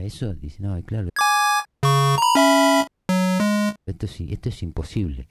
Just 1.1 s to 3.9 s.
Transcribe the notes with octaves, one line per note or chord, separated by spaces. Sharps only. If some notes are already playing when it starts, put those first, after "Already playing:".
G#5 D6 G#6
C#3 C#6
A#5 B5
C#4 E5 B5
F#3
G#3